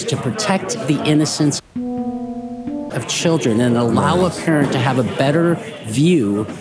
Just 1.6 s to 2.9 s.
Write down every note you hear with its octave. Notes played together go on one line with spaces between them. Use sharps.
B3
A#3
D4